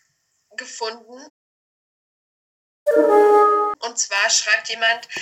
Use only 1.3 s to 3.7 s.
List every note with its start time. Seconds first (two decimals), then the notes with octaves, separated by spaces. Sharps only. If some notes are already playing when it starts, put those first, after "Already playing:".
2.87 D5
2.92 A#4
2.97 D#4
3.02 A4
3.08 G#4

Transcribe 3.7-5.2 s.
Und zwar schreibt jemand,